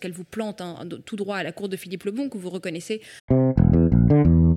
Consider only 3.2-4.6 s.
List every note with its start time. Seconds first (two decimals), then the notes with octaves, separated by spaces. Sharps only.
3.30 C3
3.57 E1
3.73 E2
3.92 A#1
4.10 D3
4.25 E2